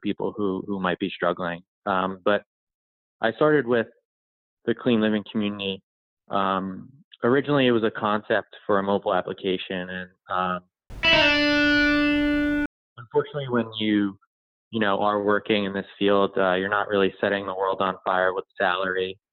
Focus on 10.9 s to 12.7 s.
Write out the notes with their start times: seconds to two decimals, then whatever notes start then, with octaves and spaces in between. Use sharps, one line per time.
11.05 E4
11.13 D#4
11.21 D4